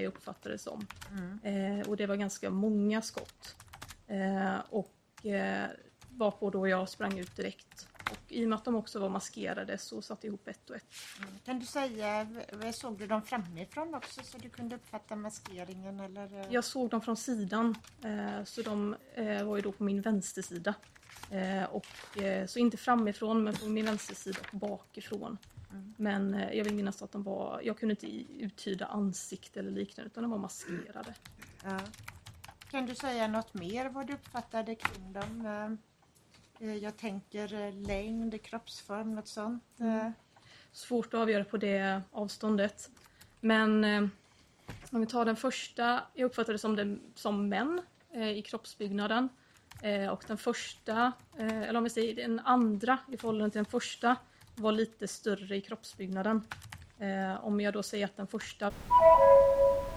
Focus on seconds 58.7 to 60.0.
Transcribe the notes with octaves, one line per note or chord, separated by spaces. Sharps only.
B5
E5
B5
C#5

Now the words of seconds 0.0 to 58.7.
uppfattade det som. Eh, och det var ganska många skott. Eh, och eh, var på då jag sprang ut direkt. Och i och med att de också var maskerade så satte jag ihop ett och ett. Kan du säga, v- såg du dem framifrån också så du kunde uppfatta maskeringen eller? eh? Jag såg dem från sidan, eh, så de eh, var ju då på min vänstersida. Eh, och, eh, så inte framifrån, men på min vänstersida och bakifrån. Men eh, jag vill minnas att de var, jag kunde inte uttyda ansikte eller liknande, utan de var maskerade. Ja. Kan du säga något mer vad du uppfattade kring dem? Eh, Jag tänker eh, längd, kroppsform, något sånt. eh. Svårt att avgöra på det avståndet. Men om vi tar den första, jag uppfattade det som, den, som män i kroppsbyggnaden. Och den första, eller om vi säger den andra i förhållande till den första, var lite större i kroppsbyggnaden. Om jag då säger att den första